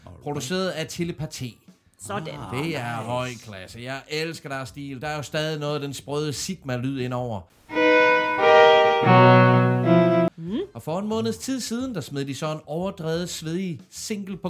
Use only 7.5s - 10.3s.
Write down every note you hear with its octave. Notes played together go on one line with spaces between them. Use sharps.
D#4 B4
G4 A#4 D#5
B2 F#3
F3 E4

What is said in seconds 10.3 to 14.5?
Mm. Og for en måneds tid siden, der smed de så en overdrevet svedig single på